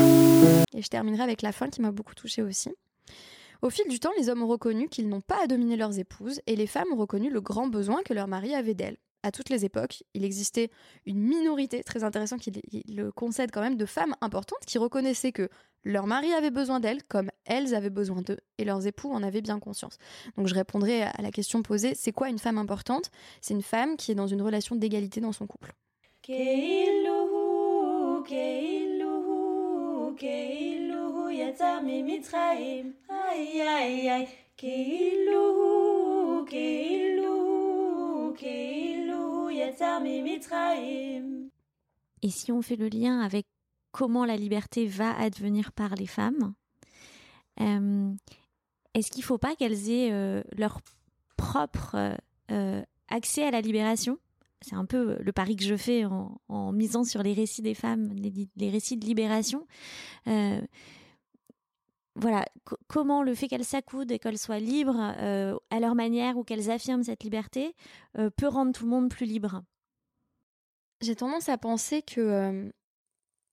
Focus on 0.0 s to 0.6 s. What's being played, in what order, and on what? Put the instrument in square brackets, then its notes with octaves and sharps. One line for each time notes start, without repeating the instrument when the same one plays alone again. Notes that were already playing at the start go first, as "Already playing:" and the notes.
Already playing: [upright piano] C#3 [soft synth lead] E4
[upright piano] E3